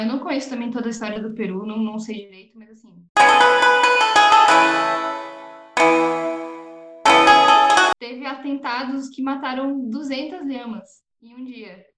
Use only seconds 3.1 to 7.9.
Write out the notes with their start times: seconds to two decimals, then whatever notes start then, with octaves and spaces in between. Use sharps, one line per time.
3.17 C#3 G#3 B3 G#4
3.29 A4
3.41 B4
3.62 B4
3.83 B4
4.01 A4
4.16 G#4
4.32 A4
4.48 C#3 E3 A3 B4
5.77 E3 B3
7.05 C#3 E3 B3 A4
7.27 G#4
7.48 A4
7.70 G#4
7.77 F#4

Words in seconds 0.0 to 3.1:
Eu não conheço também toda a história do Peru, não, não sei direito, mas assim,